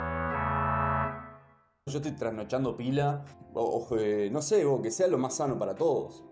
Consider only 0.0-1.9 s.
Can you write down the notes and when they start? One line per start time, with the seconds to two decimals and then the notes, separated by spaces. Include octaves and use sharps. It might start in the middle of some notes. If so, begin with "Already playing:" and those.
Already playing: E2 E3 B3 C#5
0.31 E2 C#3 A3 E5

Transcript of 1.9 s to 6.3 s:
Yo estoy trasnochando pila. O, eh, no sé, o que sea lo más sano para todos.